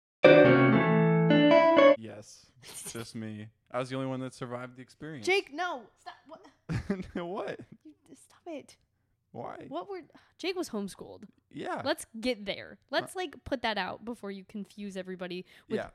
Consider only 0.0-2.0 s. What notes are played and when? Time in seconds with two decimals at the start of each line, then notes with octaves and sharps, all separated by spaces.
0.25 D#3 D4 F#4 C5 D5
0.44 C3 A3 A#3 C4 C#4 F#4
0.73 E3 A3
1.30 D4
1.51 E4
1.77 D4 C#5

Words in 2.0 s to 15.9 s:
Yes, just me. I was the only one that survived the experience. Jake, no! Stop! What? what? You, stop it. Why? What were. Jake was homeschooled. Yeah. Let's get there. Let's, uh, like, put that out before you confuse everybody with Yeah.